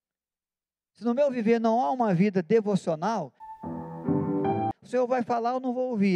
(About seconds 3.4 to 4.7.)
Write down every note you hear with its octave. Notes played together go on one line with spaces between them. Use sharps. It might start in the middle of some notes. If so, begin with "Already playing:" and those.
Already playing: A5
E2
D3 G3 B3
A2 G5